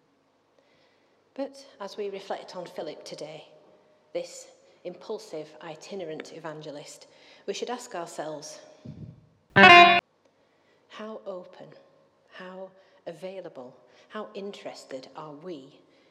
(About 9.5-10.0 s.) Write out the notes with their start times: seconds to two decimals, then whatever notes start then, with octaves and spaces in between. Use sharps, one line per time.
9.57 G3
9.63 F#4
9.69 F4